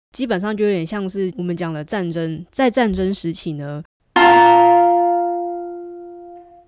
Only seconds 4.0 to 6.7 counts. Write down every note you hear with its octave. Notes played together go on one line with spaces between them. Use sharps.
F4 F5 A5 A#5